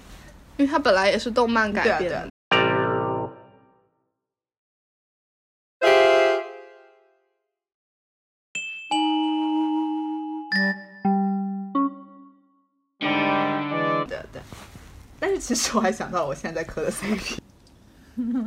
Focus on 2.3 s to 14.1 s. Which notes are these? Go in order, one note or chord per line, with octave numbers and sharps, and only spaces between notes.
A1 C3 G3 D5 A#5
F4 G4 G#4 C5 E5
E7 G7
D#4 G#5 F#7
G3 A6 A#6
G3
C#4
G#2 D3 D#3 G3
E3 G#3 D5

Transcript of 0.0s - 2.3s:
因为它本来也是动漫改，编的。